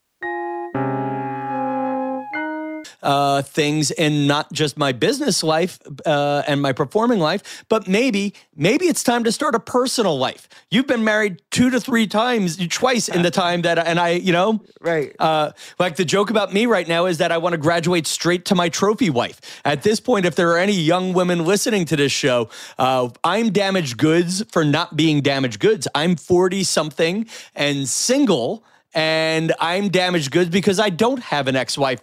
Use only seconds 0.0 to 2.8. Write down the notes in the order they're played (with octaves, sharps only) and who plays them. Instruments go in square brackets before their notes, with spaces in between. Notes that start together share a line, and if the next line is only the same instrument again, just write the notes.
[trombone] F4 [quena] G#5 [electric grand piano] A#6
[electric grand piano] C3 C#4 [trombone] G#3 [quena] G#5
[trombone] C4
[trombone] D#4 [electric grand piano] A#5 F#6 C7